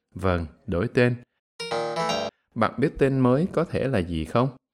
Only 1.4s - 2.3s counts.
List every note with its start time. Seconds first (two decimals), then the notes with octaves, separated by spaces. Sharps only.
1.60 A#4
1.71 A#2 D#3
1.96 E3 A3
2.09 D2 G2 G5 A#5